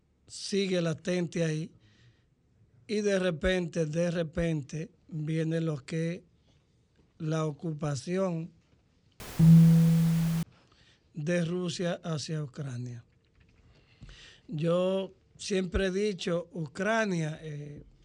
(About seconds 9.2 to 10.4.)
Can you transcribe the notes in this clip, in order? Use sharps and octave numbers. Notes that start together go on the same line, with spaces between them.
E3